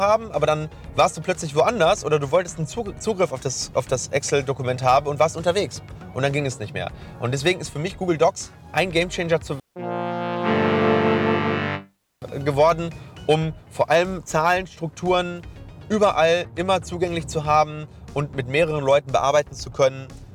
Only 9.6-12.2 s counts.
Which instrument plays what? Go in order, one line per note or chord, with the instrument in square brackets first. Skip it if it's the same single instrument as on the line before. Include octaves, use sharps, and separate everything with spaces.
[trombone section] A#2 F3
[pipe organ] G2 D3 [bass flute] A3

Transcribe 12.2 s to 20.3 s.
geworden, um vor allem Zahlen, Strukturen überall immer zugänglich zu haben und mit mehreren Leuten bearbeiten zu können,